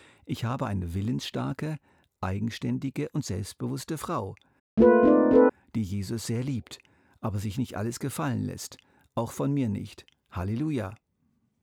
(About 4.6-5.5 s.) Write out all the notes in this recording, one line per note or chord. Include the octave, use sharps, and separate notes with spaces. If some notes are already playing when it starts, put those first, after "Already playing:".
A3 A#3 F4 B4
C4 D#4 D5
C4 A4 B4